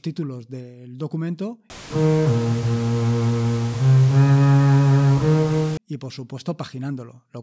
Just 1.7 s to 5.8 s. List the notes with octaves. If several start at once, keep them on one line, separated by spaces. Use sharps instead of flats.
D#3
A#2
A#2
C3
C#3
D#3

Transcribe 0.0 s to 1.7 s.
títulos del documento